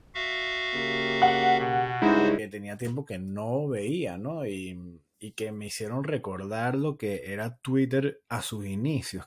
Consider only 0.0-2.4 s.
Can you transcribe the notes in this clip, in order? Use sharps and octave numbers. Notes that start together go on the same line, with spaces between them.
F#4 E5 F5
C#3 A#3 G4
F#5
B2
G2 C#3 G#3 D#4 E4 F#4 C5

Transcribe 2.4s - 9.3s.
tenía tiempo que no veía, ¿no? Y, que me hicieron recordar lo que era Twitter a sus inicios,